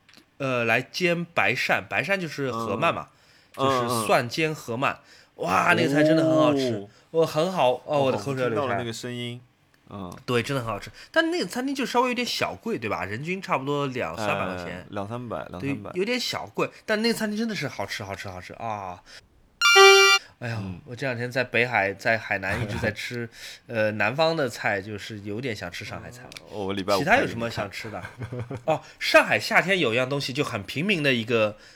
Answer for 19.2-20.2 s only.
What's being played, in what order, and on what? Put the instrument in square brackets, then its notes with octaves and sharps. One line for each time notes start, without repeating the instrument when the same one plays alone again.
[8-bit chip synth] D6 F6
[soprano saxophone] G4